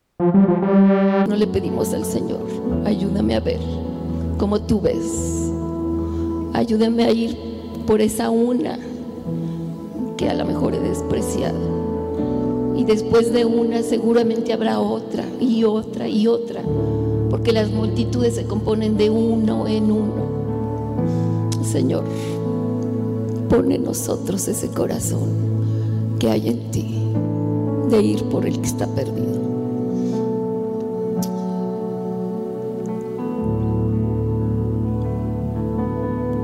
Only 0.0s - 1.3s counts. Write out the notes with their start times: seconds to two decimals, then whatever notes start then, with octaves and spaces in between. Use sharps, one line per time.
0.20 F3
0.34 G3
0.48 F3
0.62 G3